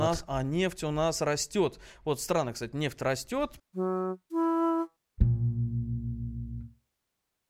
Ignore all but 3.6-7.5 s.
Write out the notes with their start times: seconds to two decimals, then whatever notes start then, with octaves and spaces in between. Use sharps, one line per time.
3.75 F#3
4.32 E4
5.20 B1 A#2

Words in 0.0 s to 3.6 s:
нас, а нефть у нас растет. Вот странно, кстати, нефть растет.